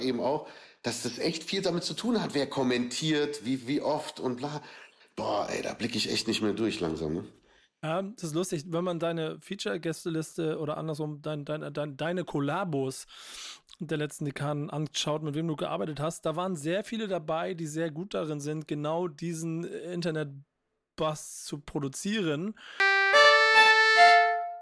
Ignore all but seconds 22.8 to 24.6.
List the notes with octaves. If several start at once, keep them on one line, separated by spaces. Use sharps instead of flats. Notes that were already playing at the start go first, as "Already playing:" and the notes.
Already playing: G4
A4 D5
A5
F5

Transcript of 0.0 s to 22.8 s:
eben auch, dass das echt viel damit zu tun hat, wer kommentiert, wie, wie oft und bla. Boah, ey, da blicke ich echt nicht mehr durch langsam. Ne? Ja, das ist lustig, wenn man deine Feature-Gästeliste oder andersrum dein, dein, dein, deine Kollabos der letzten Dekaden anschaut, mit wem du gearbeitet hast, da waren sehr viele dabei, die sehr gut darin sind, genau diesen Internet Bass zu produzieren,